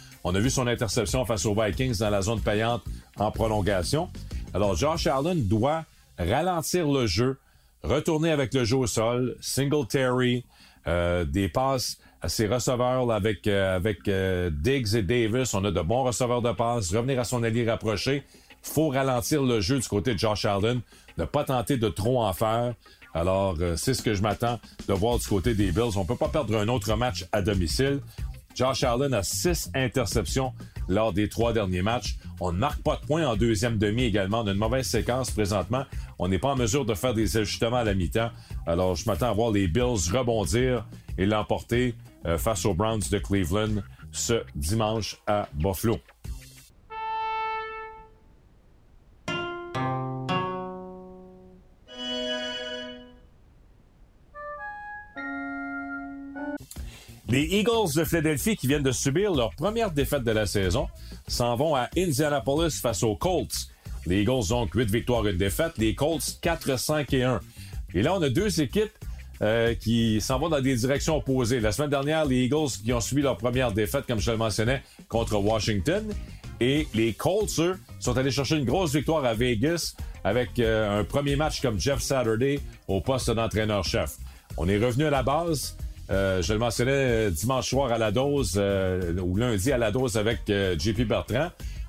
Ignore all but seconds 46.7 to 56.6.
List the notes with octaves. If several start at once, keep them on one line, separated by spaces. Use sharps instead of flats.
A4
F4
C3
F#3
B3 B4 D#5 F#6 G#6 C#7
D5
G#5
C#4 F5 A#6 C7
C#4 D4 F#5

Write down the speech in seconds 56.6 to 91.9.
Les Eagles de Philadelphie qui viennent de subir leur première défaite de la saison s'en vont à Indianapolis face aux Colts. Les Eagles ont 8 victoires et une défaite, les Colts 4, 5 et 1. Et là, on a deux équipes euh, qui s'en vont dans des directions opposées. La semaine dernière, les Eagles qui ont subi leur première défaite, comme je le mentionnais, contre Washington. Et les Colts, eux, sont allés chercher une grosse victoire à Vegas avec euh, un premier match comme Jeff Saturday au poste d'entraîneur-chef. On est revenu à la base. Euh, je le mentionnais dimanche soir à la dose ou lundi à la dose avec JP Bertrand.